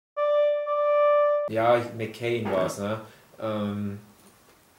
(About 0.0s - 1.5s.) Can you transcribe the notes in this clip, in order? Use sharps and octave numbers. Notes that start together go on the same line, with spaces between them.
D5
D5